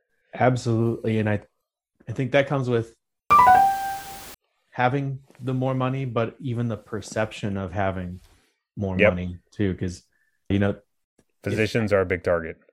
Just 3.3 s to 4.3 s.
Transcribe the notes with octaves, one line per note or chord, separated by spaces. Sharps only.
D6
B5
F#5
G5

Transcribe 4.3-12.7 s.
having the more money, but even the perception of having more yep. money too. Cause, you know, physicians are a big target.